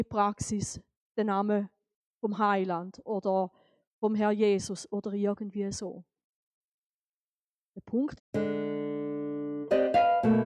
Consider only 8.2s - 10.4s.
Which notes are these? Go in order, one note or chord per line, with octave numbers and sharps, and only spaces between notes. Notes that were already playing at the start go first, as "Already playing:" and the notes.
D3 G#3
C4 G4 D5 D#5 F#5
B4 D#5 F5
B2 A3 A#3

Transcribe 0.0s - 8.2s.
Praxis den Namen vom Heiland oder vom Herr Jesus oder irgendwie so. Der Punkt